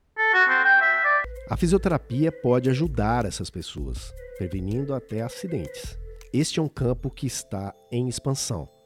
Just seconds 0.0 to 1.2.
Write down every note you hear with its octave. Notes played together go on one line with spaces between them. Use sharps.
A4
F#4
C4
G5
E5
D5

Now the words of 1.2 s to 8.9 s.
A fisioterapia pode ajudar essas pessoas, prevenindo até acidentes. Este é um campo que está em expansão.